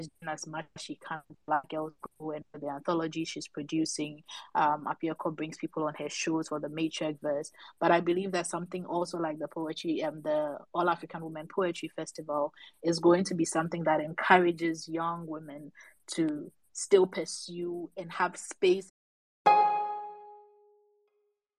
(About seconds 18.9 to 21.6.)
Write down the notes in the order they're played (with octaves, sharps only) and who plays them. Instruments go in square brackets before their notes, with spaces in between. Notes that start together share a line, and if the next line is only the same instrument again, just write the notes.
[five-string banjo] G#4 G#5